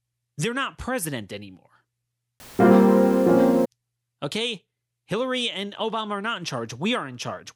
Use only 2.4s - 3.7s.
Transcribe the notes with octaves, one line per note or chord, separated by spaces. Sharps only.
G3 A#3 C4 F4
F3 A#3 C#4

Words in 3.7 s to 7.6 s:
Okay? Hillary and Obama are not in charge. We are in charge.